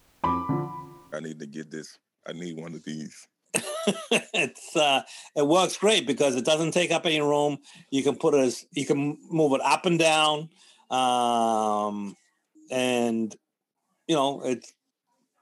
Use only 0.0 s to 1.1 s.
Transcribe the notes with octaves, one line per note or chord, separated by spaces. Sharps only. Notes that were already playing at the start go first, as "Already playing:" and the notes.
F2 B5 D6
D3 F3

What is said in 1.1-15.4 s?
I need to get this. I need one of these. it's uh it works great because it doesn't take up any room you can put it as you can move it up and down um and you know it's